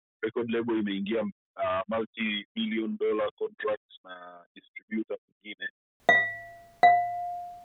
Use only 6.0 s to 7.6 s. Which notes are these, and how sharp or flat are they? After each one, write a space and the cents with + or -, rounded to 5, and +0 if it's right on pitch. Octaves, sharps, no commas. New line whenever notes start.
F5 -35
F5 +20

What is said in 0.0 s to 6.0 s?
record label imeingia uh, multi million dollar contracts na distributor mwingine.